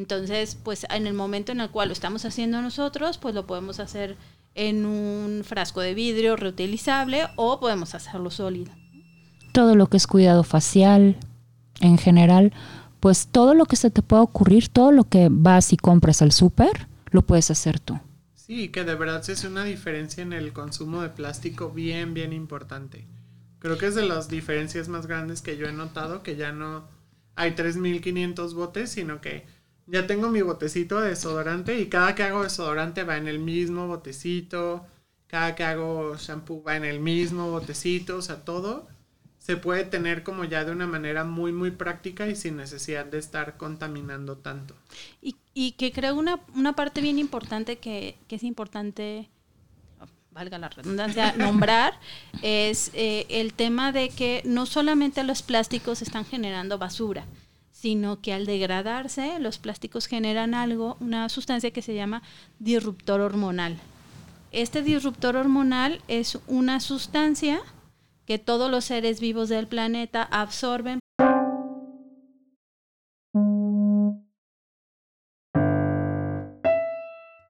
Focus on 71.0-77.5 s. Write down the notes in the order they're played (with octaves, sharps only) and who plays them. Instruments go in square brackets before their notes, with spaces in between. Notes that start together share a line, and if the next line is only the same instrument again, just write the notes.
[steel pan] C4 C#4 C5 D5 F#5 G#5
[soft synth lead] G#3
[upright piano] G1
E5